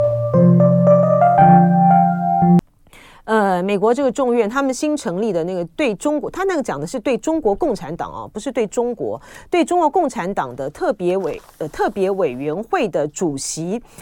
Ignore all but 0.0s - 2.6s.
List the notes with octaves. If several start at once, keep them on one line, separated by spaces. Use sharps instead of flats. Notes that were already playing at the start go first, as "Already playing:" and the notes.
Already playing: A#2 D5
C3 F3 C5
D5
D5
D#5
F5
D3 F3 G5
F5
F3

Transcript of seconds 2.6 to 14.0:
呃，美国这个众院他们新成立的那个对中国，他那个讲的是对中国共产党啊，不是对中国，对中国共产党的特别委呃特别委员会的主席，